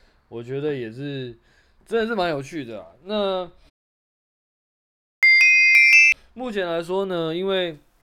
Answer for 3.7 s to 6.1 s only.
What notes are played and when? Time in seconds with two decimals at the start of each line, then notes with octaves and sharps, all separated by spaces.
5.23 C7
5.41 D#7
5.75 D7
5.93 E7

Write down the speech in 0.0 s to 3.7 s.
我觉得也是真的是蛮有趣的。那